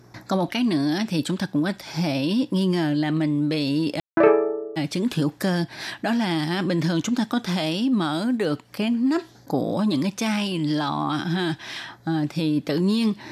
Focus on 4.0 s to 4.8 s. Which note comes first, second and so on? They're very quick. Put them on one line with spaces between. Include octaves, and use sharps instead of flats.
E4 D5 A4 G#4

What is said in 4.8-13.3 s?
uh, chứng thiểu cơ. Đó là à, bình thường chúng ta có thể mở được cái nắp của những cái chai lọ ha à, thì tự nhiên